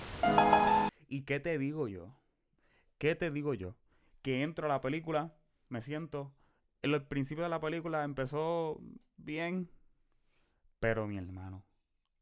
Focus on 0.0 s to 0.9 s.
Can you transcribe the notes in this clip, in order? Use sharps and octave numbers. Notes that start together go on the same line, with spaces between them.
D#3 G#3 B3 F5
G#5
G#5
A5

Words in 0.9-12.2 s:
¿Y qué te digo yo? ¿Qué te digo yo? Que entro a la película, me siento. En el principio de la película empezó bien, pero mi hermano,